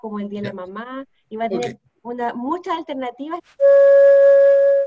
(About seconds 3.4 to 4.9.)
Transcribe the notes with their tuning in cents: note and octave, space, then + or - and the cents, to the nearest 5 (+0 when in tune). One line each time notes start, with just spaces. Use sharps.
C#5 +5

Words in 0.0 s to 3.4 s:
como el Día de la Mamá, y va a tener una, muchas alternativas